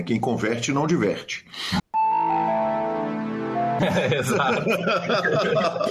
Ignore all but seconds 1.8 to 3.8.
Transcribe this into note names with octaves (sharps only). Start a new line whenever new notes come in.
E3 A3 E4 A5
A#5
G5
E2 D3 A3 E5
C3 E3 A3
F5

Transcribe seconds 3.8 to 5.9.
exato.